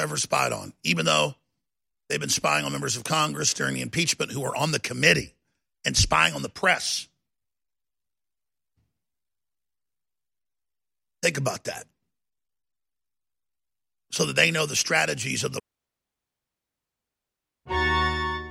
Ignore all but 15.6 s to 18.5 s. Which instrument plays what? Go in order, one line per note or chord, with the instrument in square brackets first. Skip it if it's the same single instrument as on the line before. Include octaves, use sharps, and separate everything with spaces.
[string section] D#2 F#4 A#5 C#6 A6